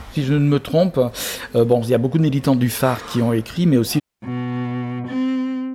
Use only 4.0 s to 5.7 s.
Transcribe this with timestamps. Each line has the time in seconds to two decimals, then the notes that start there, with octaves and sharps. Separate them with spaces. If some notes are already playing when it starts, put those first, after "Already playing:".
4.24 B2
5.08 C4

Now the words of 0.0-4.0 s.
Si je ne me trompe, euh, bon, il y a beaucoup de militants du phare qui ont écrit, mais aussi